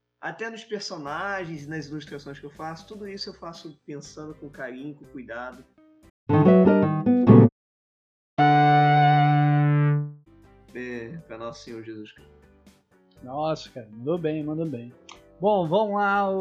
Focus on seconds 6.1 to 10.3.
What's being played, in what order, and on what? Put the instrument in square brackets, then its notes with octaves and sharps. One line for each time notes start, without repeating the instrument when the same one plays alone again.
[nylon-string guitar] D3 D#3
F#3 B4 E5
G3 D4 A#4 D#5
D#3
B3
A#2 C#3 F#3 G3 A3 B3
[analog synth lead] D3 [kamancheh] F#5